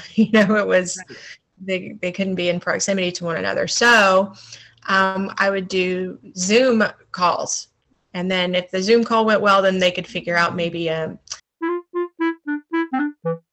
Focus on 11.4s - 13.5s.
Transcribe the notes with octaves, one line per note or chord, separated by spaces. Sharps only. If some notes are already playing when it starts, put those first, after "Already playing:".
E4
F4
F4
E4
D4
E4
C4
D4
E3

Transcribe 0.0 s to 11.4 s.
you know, it was they they couldn't be in proximity to one another. So um, I would do Zoom calls, and then if the Zoom call went well, then they could figure out maybe a